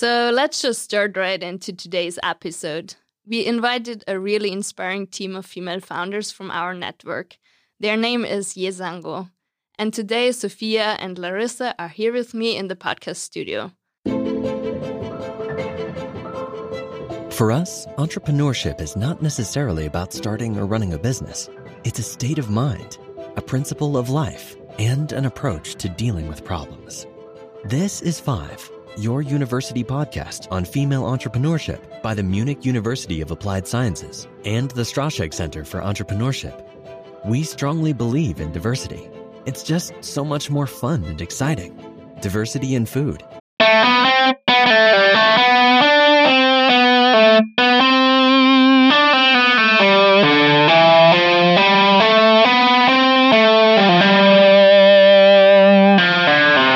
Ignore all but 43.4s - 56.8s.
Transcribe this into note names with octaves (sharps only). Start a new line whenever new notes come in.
A3
B3
C4
B3
B3
A3
G3
A3
B3
D4
C4
B3
A3
B3
C4
D4
C4
B3
A3
G3
D3
E3
F3
G3
A3
B3
C4
A3
G3
F3
G3
F3
D3
C3